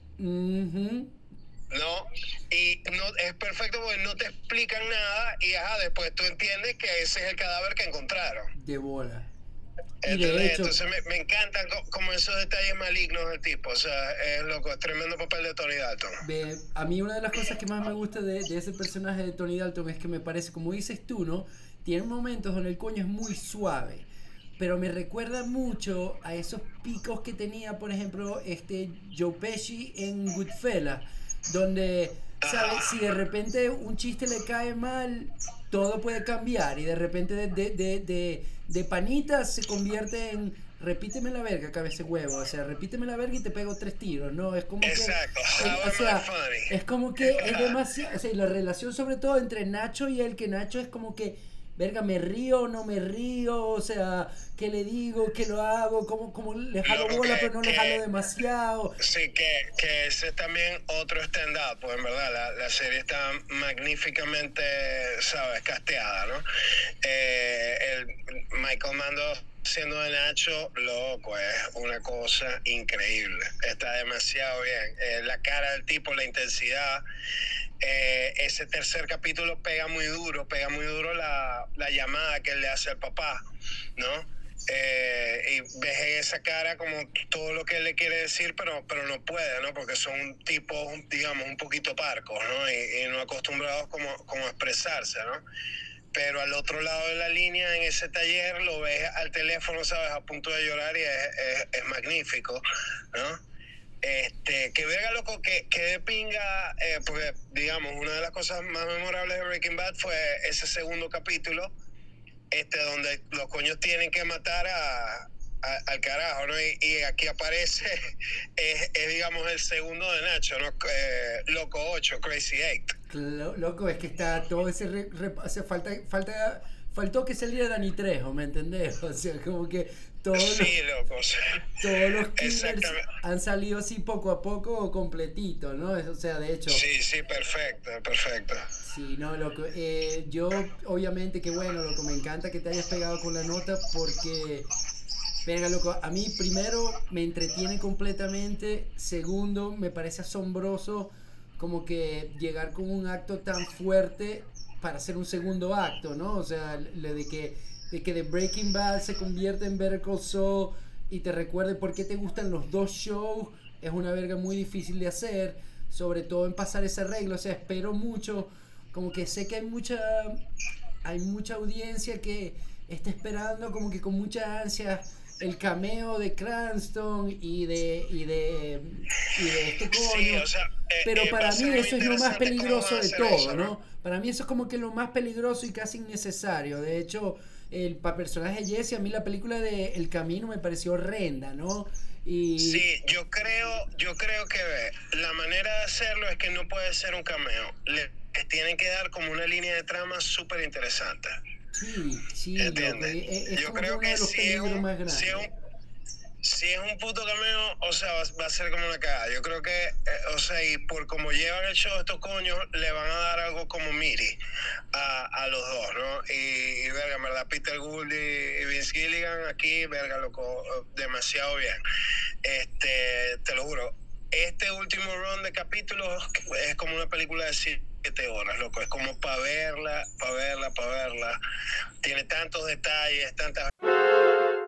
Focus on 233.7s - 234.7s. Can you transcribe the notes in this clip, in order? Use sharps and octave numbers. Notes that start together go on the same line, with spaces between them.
F#4 G#4 A4 C5 F5